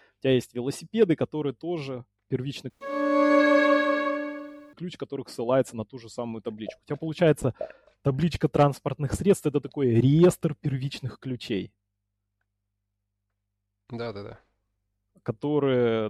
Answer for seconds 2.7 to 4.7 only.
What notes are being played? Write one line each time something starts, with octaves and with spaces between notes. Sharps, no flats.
D4 C#5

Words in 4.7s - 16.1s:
ключ, которых ссылается на ту же самую табличку. У тебя получается табличка транспортных средств, это такой реестр первичных ключей, Да-да-да. которые